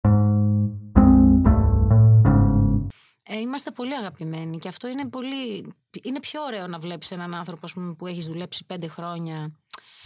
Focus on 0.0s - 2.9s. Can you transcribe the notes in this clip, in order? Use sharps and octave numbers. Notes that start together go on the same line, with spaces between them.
G#2
A#1 F2 G#3 C4
D#1 C2 G2 A3
A2
G1 G#2 C#3